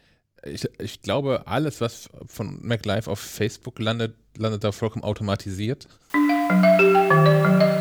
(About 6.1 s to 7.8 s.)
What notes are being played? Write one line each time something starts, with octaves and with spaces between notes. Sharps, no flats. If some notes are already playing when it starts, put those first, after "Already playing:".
D4
F5
F#3
E5
G4
G5
D#3
D5
F#3
D#5